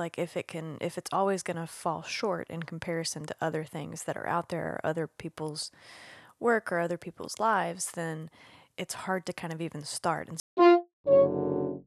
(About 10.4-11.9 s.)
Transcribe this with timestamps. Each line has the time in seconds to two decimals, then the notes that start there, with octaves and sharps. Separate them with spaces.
10.59 F4
11.07 F#1 F#2 D3 F#3 C#5